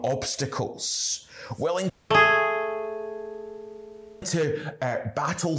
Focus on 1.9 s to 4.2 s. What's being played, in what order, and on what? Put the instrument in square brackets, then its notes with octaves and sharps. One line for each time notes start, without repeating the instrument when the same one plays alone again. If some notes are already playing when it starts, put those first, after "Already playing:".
[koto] A3 G#4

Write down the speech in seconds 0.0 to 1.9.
obstacles, willing